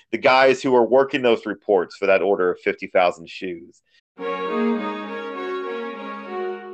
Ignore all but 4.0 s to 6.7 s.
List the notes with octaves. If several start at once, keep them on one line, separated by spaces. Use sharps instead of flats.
F#3 C#4 A#4 C#5
A#3 D#4 G#4
G#3 D#4 G#4 C#5
C#4 A#4 C#5
C#4 F#4 C#5
A#3 C#4 A#4 C#5
G#3 C#4 A#4 C#5
G#3 F#4 A#4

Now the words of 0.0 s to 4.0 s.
the guys who are working those reports for that order of 50,000 shoes,